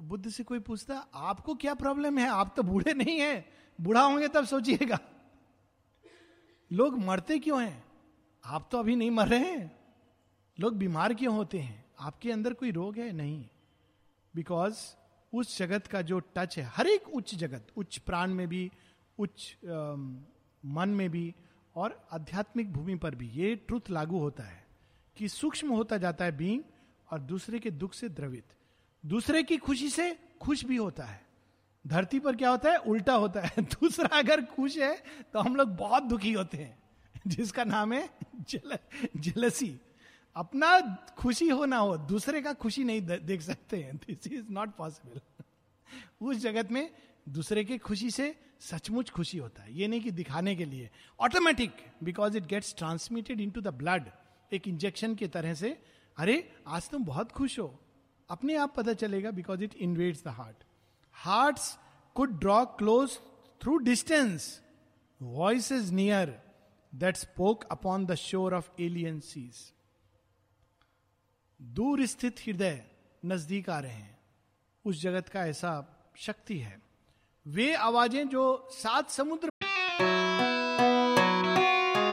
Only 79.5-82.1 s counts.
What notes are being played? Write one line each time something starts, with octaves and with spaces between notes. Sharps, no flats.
G4
F#4
F4
F#3 E4
B3
B3
F#3
E4
F4 F#4
G#3